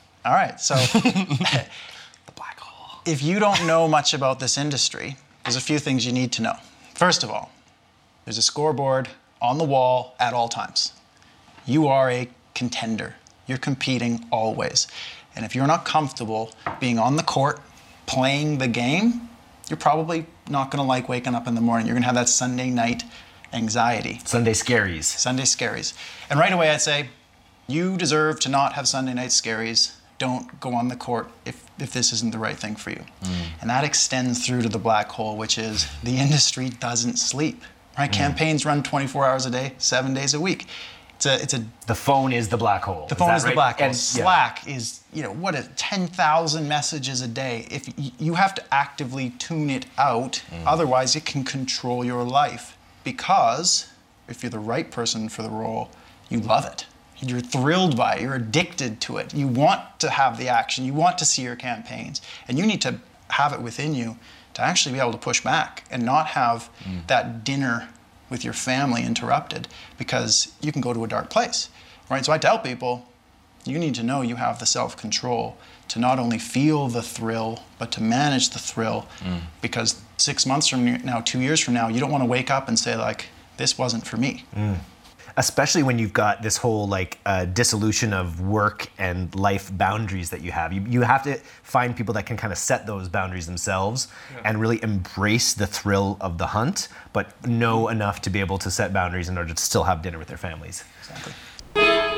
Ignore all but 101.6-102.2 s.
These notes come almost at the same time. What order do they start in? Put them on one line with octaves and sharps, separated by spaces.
G#4 A3 E4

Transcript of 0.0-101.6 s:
All right. So The black. if you don't know much about this industry, there's a few things you need to know. First of all, there's a scoreboard on the wall at all times. You are a contender. You're competing always. And if you're not comfortable being on the court, playing the game, you're probably not going to like waking up in the morning. You're going to have that Sunday night anxiety. Sunday scaries. Sunday scaries. And right away, I'd say, you deserve to not have Sunday night scaries. Don't go on the court if, if this isn't the right thing for you. Mm. And that extends through to the black hole, which is the industry doesn't sleep. Right? Mm. Campaigns run 24 hours a day, seven days a week. It's a, it's a The phone is the black hole. the phone is the black hole. And- yeah. Slack is, you know, what is 10,000 messages a day. If y- you have to actively tune it out, mm. otherwise it can control your life. Because if you're the right person for the role, you love it. You're thrilled by it. You're addicted to it. You want to have the action. You want to see your campaigns, and you need to have it within you to actually be able to push back and not have mm. that dinner with your family interrupted because you can go to a dark place, right? So I tell people, you need to know you have the self control to not only feel the thrill, but to manage the thrill. Mm. Because six months from now, two years from now, you don't want to wake up and say, like, this wasn't for me. Mm. Especially when you've got this whole like uh, dissolution of work and life boundaries that you have you, you have to find people that can kind of set those boundaries themselves and really embrace the thrill of the hunt but know enough to be able to set boundaries in order to still have dinner with their families Exactly.